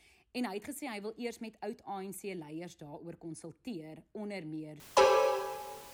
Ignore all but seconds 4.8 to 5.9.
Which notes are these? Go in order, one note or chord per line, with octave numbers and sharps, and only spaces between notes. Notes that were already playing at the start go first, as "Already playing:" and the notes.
G4 A4 C5 C#5 G#5 B5